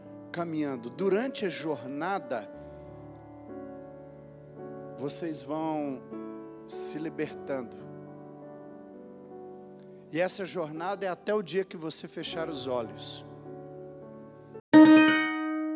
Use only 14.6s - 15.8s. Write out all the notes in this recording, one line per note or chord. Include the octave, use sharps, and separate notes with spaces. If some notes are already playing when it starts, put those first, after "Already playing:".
D#4
D#4
D#5
F#5